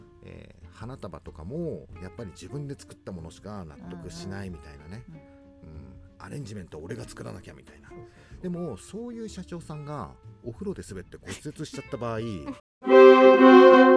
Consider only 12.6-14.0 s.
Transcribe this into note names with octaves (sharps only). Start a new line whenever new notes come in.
C4 G4 C5
C4 F#4 C5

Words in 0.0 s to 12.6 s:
うん、えー、花束とかもやっぱり自分で作ったものしか納得しないみたいなね、うん、うん、アレンジメント俺が作らなきゃみたいな。でもそういう社長さんがお風呂で滑って骨折しちゃった場合